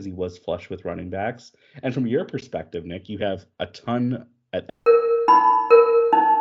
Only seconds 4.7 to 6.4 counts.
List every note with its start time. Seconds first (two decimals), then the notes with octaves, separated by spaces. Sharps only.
4.86 A#4
5.28 D#4 B5
5.71 A#4
6.13 D#4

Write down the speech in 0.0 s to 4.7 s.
he was flush with running backs. And from your perspective, Nick, you have a ton at,